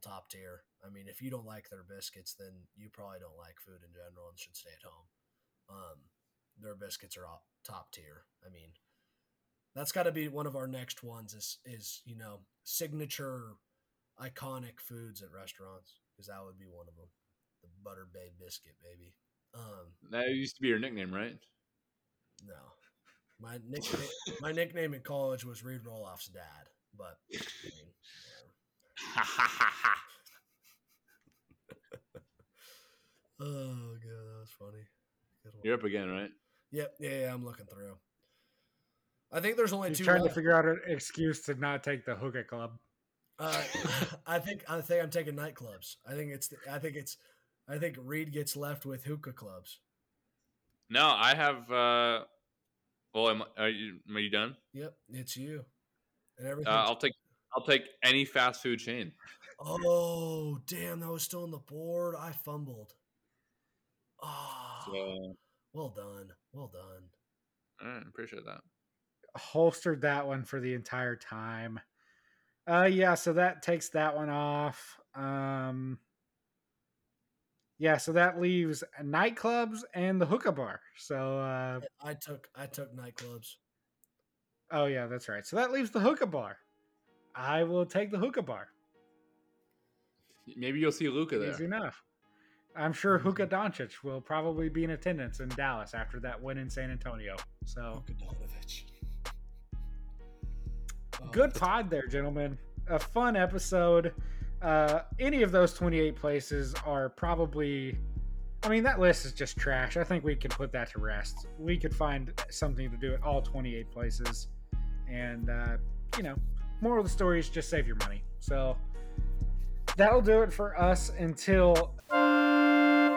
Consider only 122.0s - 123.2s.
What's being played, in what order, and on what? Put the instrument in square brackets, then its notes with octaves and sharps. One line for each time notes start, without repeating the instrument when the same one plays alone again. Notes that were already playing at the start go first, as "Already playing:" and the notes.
[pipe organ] D4 C5 F5